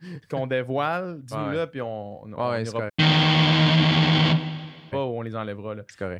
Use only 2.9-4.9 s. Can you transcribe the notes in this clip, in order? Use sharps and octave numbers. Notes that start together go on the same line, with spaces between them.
E2 D#3